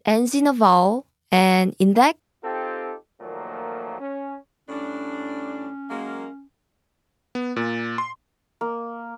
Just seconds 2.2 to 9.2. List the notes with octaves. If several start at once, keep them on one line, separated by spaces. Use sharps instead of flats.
C4 D#4 F4 G4 A4
A#2 D#3 F3 F#3 A3 A#3
C#4
A2 G3 C#4 D4
F#3 G#3 A#3
B3
A#2
C6
A#3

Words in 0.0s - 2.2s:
ends in a vowel, and in that